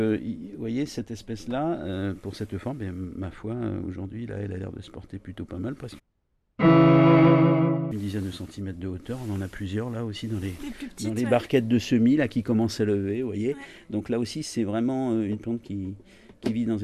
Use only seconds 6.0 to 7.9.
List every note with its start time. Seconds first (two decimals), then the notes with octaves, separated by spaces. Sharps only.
6.60 C#3 E3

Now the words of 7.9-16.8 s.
une dizaine de centimètres de hauteur. On en a plusieurs là aussi dans les, dans les barquettes de semis là, qui commencent à lever, vous voyez. Donc là aussi, c'est vraiment une plante qui qui vit dans